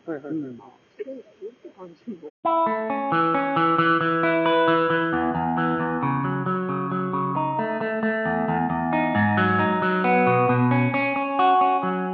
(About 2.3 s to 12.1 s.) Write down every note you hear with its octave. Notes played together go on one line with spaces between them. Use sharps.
E4
A3
C#4
E3
C#4
E3
E3
E3
E4
B4
E3
E3
E2
E2
E3
E2
C#3
F#3
F#3
C#3
F#3
C#3
D#4
A3
A3
A3
E2
E2
E2
D#4
G#2
F#3
D#4
F#3
B3
B2
B2
C#4
C#4
C#4
F#4
C#4
F#3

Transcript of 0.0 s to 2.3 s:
はいはいはい。それにずっと感じるの。